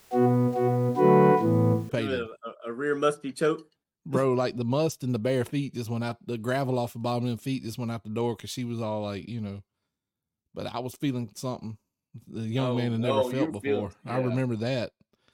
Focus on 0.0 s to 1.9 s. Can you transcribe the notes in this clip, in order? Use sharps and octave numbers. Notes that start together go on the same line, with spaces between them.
B2 B3 F#4
B2 B3 F#4
D3 F#3 A3 F#4 B4
A2 E3 B3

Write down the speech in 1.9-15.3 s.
a, a uh, rear musty choke. bro. Like the must and the bare feet just went out. The gravel off the bottom of them feet just went out the door because she was all like, you know. But I was feeling something the young Oh, man had never oh, felt before. feeling- I remember that.